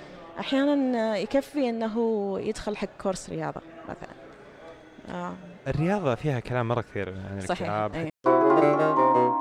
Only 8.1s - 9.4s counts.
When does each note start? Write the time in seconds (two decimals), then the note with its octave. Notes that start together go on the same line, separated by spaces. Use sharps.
8.26 C3 E4 F#4
8.41 C#3 G#4
8.50 F4 G4
8.56 D#3
8.61 D3
8.73 C#4
8.79 D#3
8.97 C3 D#4
9.14 B2